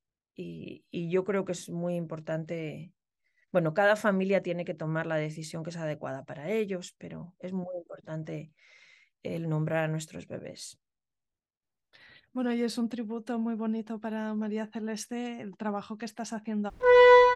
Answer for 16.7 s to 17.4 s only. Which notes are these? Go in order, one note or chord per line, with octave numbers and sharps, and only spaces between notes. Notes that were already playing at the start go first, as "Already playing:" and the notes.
B4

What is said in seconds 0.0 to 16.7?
y, yo creo que es muy importante. Bueno, cada familia tiene que tomar la decisión que es adecuada para ellos, pero es muy importante el nombrar a nuestros bebés. Bueno, y es un tributo muy bonito para María Celeste el trabajo que estás haciendo